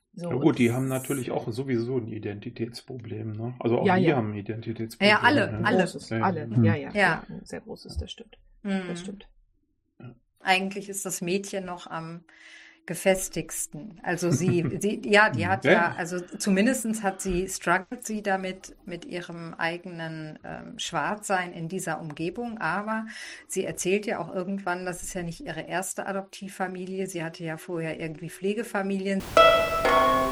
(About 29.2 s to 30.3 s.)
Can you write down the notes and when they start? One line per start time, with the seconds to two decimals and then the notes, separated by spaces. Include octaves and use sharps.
29.37 E5
29.85 C3 C#6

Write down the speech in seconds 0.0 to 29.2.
So, Ja gut, die haben natürlich auch sowieso ein Identitätsproblem. Ne? Also auch Ja, wir ja. haben ein Identitätsproblem. Ja, alle, ne? alle. großes, Ja, ja. alle, Mhm. ja, ja, Ja. ein sehr großes, das stimmt, Hm. das stimmt. Eigentlich ist das Mädchen noch am gefestigsten. Also sie, sie, ja, die hat Ja, also zumindestens hat sie, struggelt sie damit mit ihrem eigenen ähm, Schwarzsein in dieser Umgebung, aber sie erzählt ja auch irgendwann, das ist ja nicht ihre erste Adoptivfamilie. Sie hatte ja vorher irgendwie Pflegefamilien.